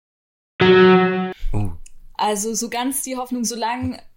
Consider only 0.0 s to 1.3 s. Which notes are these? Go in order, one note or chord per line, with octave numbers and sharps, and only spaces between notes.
F#3